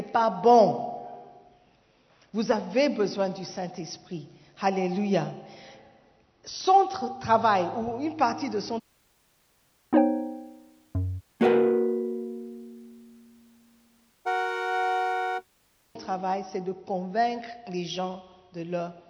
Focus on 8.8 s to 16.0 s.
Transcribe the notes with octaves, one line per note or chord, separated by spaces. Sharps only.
B3 D#4 C5 C#5 G5
F#2
A#3 F#4 A#4 B4 F#5
F#4 A#4 F#5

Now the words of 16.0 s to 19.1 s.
travail, c'est de convaincre les gens de leur